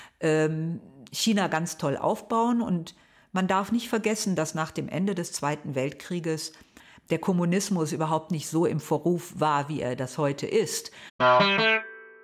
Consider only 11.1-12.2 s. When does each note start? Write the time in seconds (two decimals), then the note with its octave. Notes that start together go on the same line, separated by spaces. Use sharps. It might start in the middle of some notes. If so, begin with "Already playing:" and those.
11.20 B2
11.39 G3
11.58 A3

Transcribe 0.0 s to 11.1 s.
ähm, China ganz toll aufbauen. Und man darf nicht vergessen, dass nach dem Ende des Zweiten Weltkrieges der Kommunismus überhaupt nicht so im Vorruf war, wie er das heute ist,